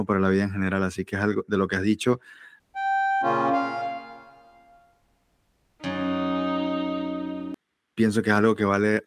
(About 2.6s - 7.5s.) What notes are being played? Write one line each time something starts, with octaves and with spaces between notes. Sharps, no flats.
G5
A#2 C#3 A#3 C#4 F4
F5
F#2 D#4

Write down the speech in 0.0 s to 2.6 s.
para la vida en general, así que es algo de lo que has dicho,